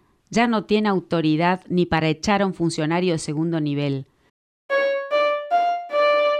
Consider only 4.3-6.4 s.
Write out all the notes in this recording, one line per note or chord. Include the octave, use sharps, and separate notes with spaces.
C#5
D5
F5
D5